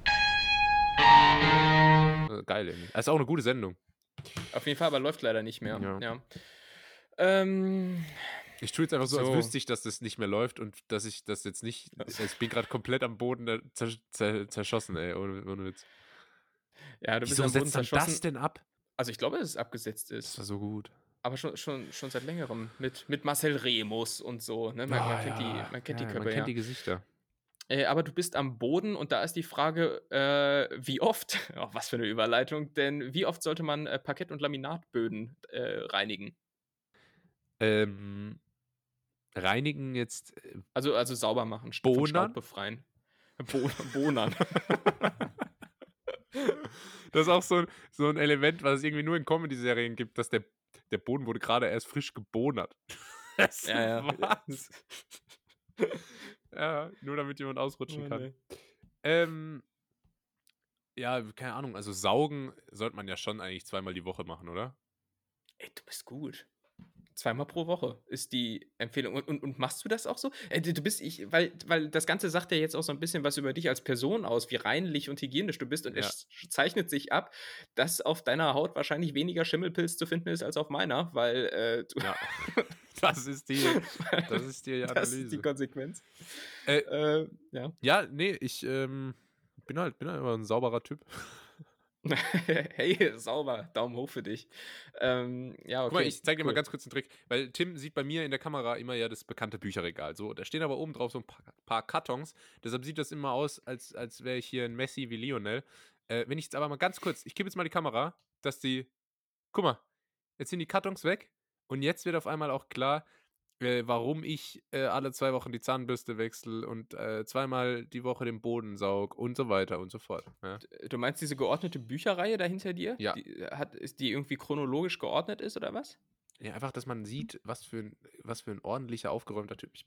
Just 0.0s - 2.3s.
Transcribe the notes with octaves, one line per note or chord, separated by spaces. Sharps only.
G#5
D3 A#5
D#3